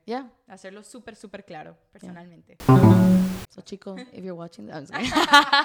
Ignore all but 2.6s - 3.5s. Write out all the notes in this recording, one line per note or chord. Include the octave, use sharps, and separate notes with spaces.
C3
F#3
A2
F#3